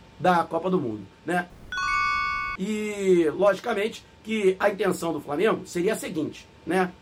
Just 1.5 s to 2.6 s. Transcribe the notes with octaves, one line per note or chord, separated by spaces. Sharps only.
F#6
C#6
D6
C#7
D6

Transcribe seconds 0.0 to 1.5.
da Copa do Mundo, né?